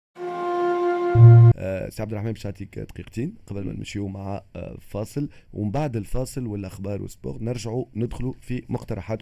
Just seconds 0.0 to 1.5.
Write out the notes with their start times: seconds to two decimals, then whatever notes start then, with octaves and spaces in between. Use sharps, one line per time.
0.20 F4
1.15 A#2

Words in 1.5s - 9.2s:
سي عبد الرحمن باش نعطيك دقيقتين قبل ما نمشيو مع فاصل. ومن بعد الفاصل والأخبار وال sport نرجعوا ندخلوا في مقترحات.